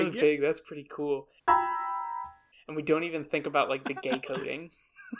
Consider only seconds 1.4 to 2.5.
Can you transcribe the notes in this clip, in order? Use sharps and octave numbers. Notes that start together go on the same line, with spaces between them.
G5 A#5 B5 E6 G#6